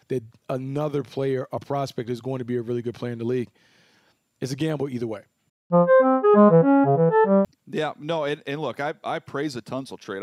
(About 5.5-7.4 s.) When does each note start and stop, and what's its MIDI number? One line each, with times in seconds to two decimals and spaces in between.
5.72 5.82 53
5.87 6.00 72
6.02 6.17 60
6.23 6.31 68
6.35 6.47 56
6.51 6.59 52
6.63 6.80 61
6.85 6.95 49
6.97 7.08 52
7.11 7.25 69
7.26 7.41 55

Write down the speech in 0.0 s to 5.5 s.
that another player, a prospect, is going to be a really good player in the league. It's a gamble either way.